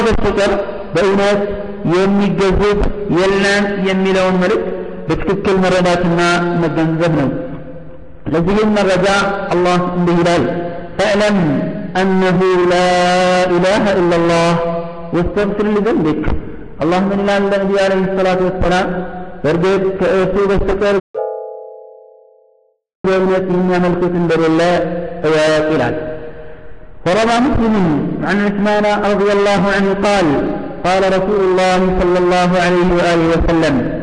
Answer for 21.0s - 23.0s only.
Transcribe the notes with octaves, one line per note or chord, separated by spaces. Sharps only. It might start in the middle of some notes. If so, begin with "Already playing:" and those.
A4 B4 C5 D#5 E5 G#5